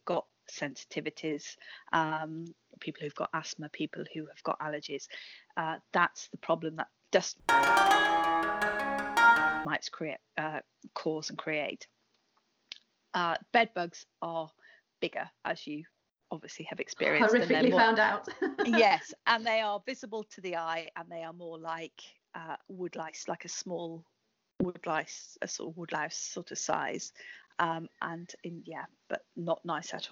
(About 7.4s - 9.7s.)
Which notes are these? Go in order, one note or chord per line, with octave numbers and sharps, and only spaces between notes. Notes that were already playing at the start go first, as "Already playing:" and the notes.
C#3 A#4
A#4
G3
G4
E3 G#4
E3
E3
G#3
G#3
C#4
G#3
A#3 A#4
D#3